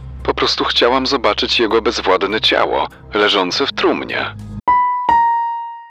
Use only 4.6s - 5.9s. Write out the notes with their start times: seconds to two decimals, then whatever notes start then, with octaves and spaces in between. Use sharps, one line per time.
4.68 B5
5.09 A#5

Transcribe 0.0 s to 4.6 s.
Po prostu chciałam zobaczyć jego bezwładne ciało, leżące w trumnie.